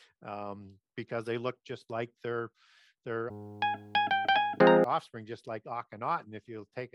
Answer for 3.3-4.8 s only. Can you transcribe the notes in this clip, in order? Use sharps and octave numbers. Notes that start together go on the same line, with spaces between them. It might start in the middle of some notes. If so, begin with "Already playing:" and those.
Already playing: G#2
G#5
G#5
G5
G5
G#5
F3 G#3 C4
A#5